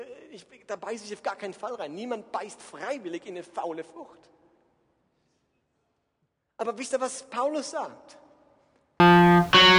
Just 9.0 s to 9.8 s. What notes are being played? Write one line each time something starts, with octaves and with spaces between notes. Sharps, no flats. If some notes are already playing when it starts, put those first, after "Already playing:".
Already playing: F3
F#3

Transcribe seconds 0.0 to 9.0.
ich, da beiße ich auf gar keinen Fall rein. Niemand beißt freiwillig in eine faule Frucht. Aber wisst ihr, was Paulus sagt?